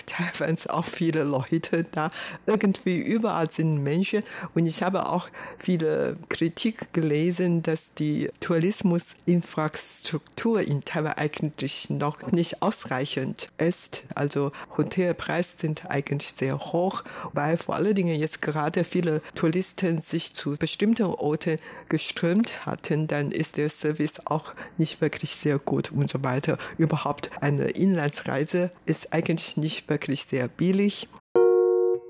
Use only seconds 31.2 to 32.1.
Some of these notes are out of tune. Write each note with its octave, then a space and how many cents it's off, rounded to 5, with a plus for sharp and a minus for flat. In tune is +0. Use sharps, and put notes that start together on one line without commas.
F#4 -30 A#4 +0